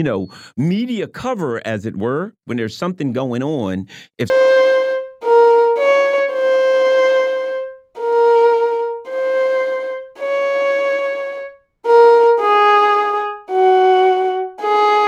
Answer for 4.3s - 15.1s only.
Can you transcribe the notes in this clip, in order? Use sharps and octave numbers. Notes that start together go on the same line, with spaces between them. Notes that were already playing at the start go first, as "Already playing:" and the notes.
Already playing: C5
A#4
C#5
C5
A#4
C5
C#5
A#4
G#4
F#4
G#4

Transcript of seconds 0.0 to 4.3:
know, media cover, as it were, when there's something going on. If